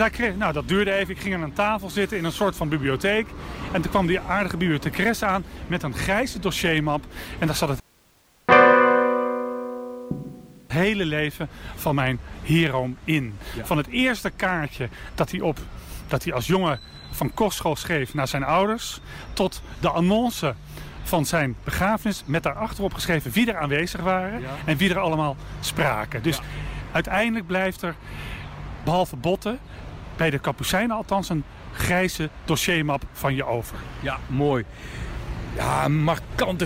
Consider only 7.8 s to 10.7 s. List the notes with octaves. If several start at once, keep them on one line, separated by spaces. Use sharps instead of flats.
B3 F#4 C5 D5